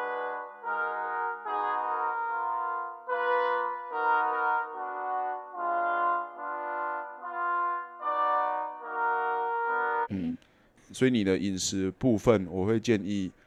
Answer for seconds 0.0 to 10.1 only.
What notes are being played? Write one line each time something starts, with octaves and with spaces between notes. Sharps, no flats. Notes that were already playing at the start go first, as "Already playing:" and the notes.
Already playing: G#3 D4 F#4 B4
G#3 D#4 F#4 A#4
A#4
B3 D#4 F#4 G#4
A#4
B3 F4
A#3 F4 B4
B3 D#4 F#4 A#4
A#4
B3 D4 F#4
G#3 B3 D4 F4
B3 D4 F4
B3 F4
B3 D#4 F#4 D5
A#3 D#4 F#4 A#4
B3 D4 F#4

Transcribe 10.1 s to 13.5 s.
嗯，所以你的饮食部分，我会建议